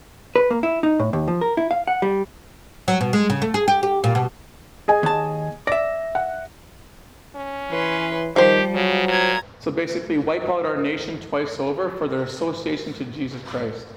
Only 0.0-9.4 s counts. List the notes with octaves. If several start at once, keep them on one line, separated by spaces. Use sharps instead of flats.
B4
A#3
E4
D#4
A2
D#2
F3
A#4
E4
F5
F#5
G3
F#3
B2
G#3
C#3
A3
G#4
G4
G4
A#2
B2
G#4 D#5 G#5
D#2 A5
D5 E5 A#6
F#5
C#4
E3 B4 C#5 C6
D#3 F3 G3 G4 C5
C#3 F#3
A#2 A#5 G#6